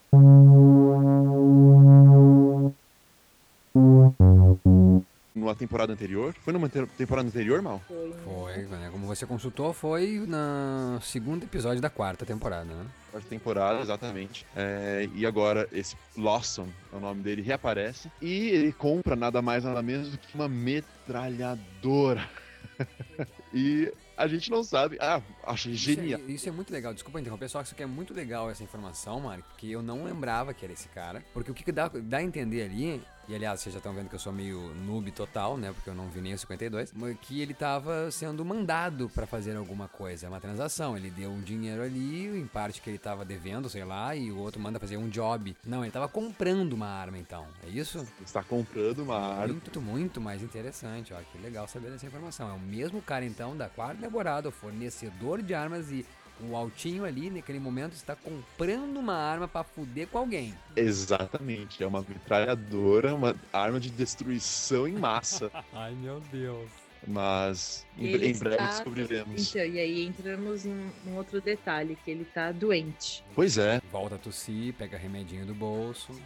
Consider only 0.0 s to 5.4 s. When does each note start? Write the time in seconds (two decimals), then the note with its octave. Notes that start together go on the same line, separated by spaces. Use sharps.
0.13 C#3
3.75 C3
4.20 F#2
4.65 F#2